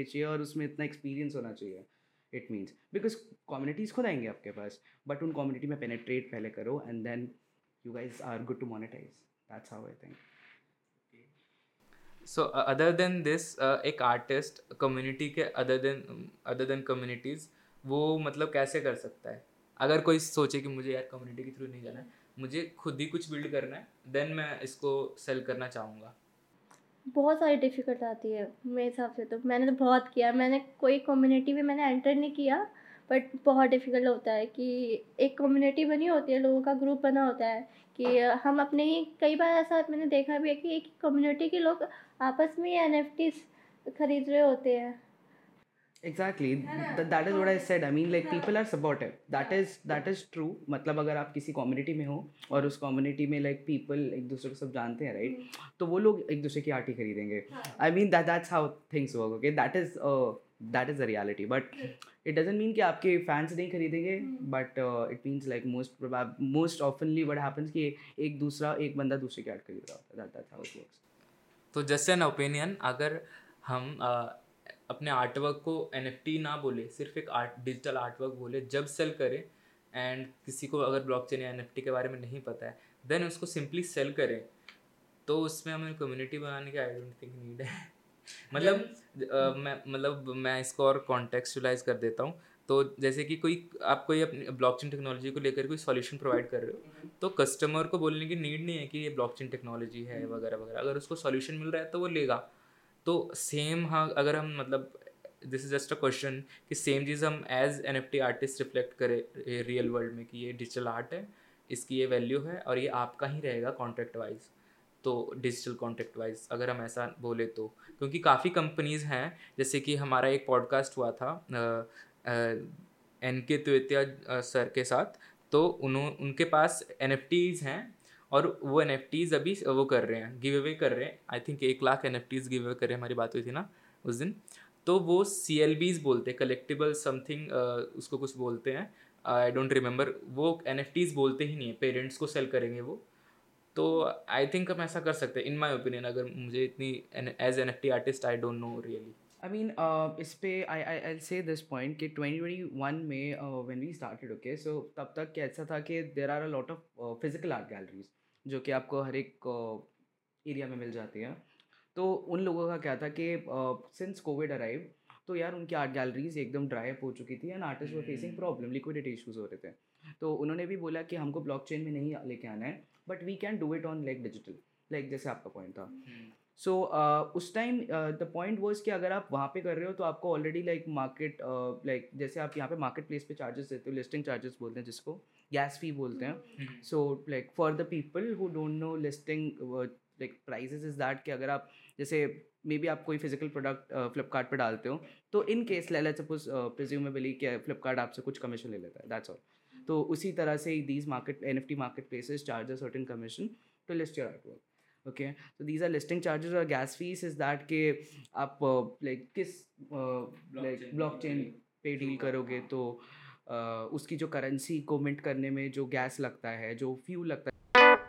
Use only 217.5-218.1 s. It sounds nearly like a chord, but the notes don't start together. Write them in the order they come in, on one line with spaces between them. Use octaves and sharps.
B3 B4 D4